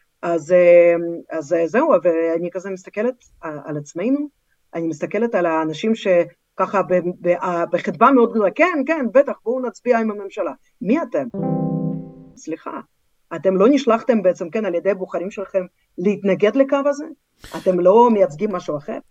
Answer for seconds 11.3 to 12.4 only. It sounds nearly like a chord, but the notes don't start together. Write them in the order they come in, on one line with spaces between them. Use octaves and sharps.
G3 E3 C4 D#3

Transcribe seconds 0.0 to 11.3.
אז, אמ, אז זהו, ואני כזה מסתכלת על עצמנו, אני מסתכלת על האנשים שככה בחדווה מאוד גדולה, כן, כן, בטח, בואו נצביע עם הממשלה. מי אתם?